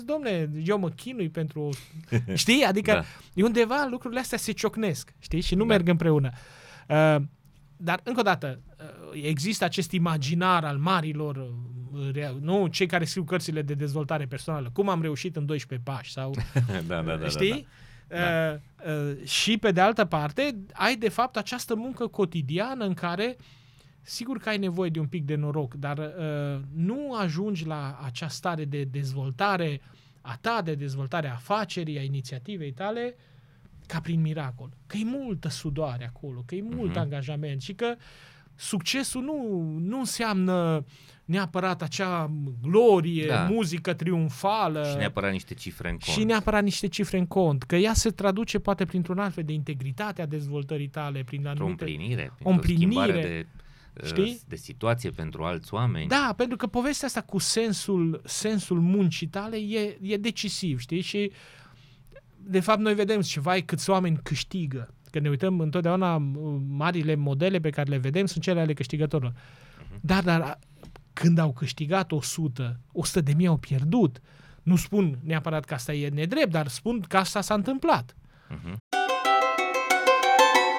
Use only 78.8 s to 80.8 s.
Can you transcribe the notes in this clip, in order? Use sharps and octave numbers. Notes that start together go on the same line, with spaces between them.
G4 F#5
C5 F#5
G4 E5
C5
F#4
C5
F#4 F#5
C5
F#4 G5
C5 A5
F#4 B5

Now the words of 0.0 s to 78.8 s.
Zici, Domne, eu mă chinui pentru... Știi? Adică Da. e undeva lucrurile astea se ciocnesc, știi? Și nu Da. merg împreună. Uh, dar, încă o dată, uh, există acest imaginar al marilor, uh, rea- nu cei care scriu cărțile de dezvoltare personală, cum am reușit în 12 pași sau da, da, da, știi? Da, Uh, uh, și pe de altă parte, ai de fapt această muncă cotidiană în care sigur că ai nevoie de un pic de noroc, dar uh, nu ajungi la acea stare de dezvoltare a ta, de dezvoltare a afacerii, a inițiativei tale, ca prin miracol. Că e multă sudoare acolo, că e mult Mhm. angajament și că succesul nu, nu înseamnă neapărat acea glorie, Da. muzică triumfală. Și neapărat niște cifre în cont. Și neapărat niște cifre în cont, că ea se traduce poate printr-un alt fel de integritate a dezvoltării tale, prin o anumite... împlinire, o împlinire, o schimbare de, uh, știi? de situație pentru alți oameni. Da, pentru că povestea asta cu sensul, sensul muncii tale e, e decisiv, știi? Și de fapt noi vedem și vai câți oameni câștigă. Când ne uităm întotdeauna m- marile modele pe care le vedem sunt cele ale câștigătorilor. Dar, dar a- când au câștigat 100, 100 de mii au pierdut. Nu spun neapărat că asta e nedrept, dar spun că asta s-a întâmplat. Mhm.